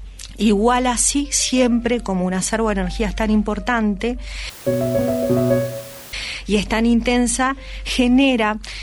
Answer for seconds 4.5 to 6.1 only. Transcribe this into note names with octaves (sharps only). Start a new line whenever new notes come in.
B2 C#5
E5
B3 C#5
E5
C#5
B2
E5
C#5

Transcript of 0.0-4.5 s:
Igual así, siempre como un acervo de energía es tan importante